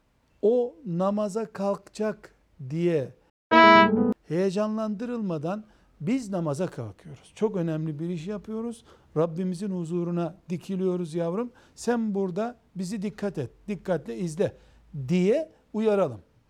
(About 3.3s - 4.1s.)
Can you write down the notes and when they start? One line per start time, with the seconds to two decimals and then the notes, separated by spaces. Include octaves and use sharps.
3.51 A#3 E4
3.63 G#3
3.75 G3
3.86 A3
3.97 B3